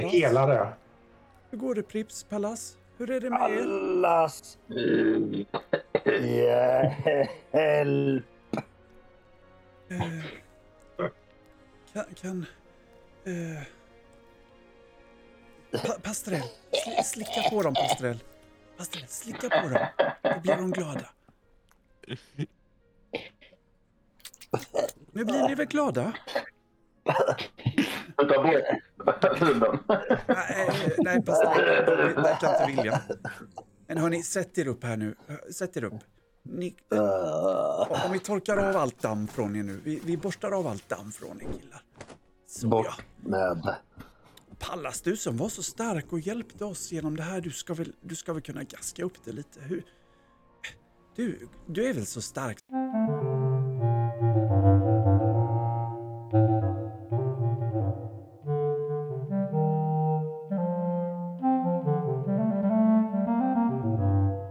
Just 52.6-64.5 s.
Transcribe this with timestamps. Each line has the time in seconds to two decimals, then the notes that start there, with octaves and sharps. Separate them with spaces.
52.72 C4
52.93 A3
53.07 D3
53.21 C3
53.78 A#2
54.20 A#2
54.34 A2
54.49 G2
54.62 G2
54.84 A2
55.05 G2
55.20 A2
55.33 A#2
56.33 A2
56.48 A2
56.61 G2
57.12 A#2
57.18 C3
57.39 A#2
57.60 A#2
57.71 A2
57.81 G2
58.45 D3
58.87 D3
59.09 C3
59.30 G3
59.51 D#3
60.51 G3
60.58 F3
61.42 C4
61.63 F3
61.84 D3
62.06 C3
62.26 G3
62.39 A3
62.52 G3
62.63 G3
62.70 A3
63.12 G3
63.27 A#3
63.40 C4
63.55 A#3
63.69 C3
63.83 A2
63.97 G2